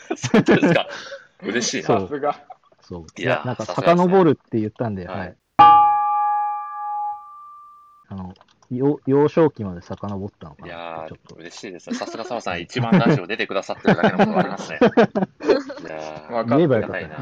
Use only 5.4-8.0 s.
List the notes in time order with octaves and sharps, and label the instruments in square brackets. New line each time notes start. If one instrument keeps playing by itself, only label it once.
[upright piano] G#5 D6